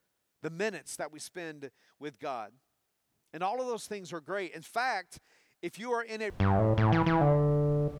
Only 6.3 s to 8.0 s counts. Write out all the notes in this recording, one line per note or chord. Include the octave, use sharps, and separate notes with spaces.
G2
A2
A2
E3
E3
D3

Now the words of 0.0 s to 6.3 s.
the minutes that we spend with God. And all of those things are great. In fact, if you are in a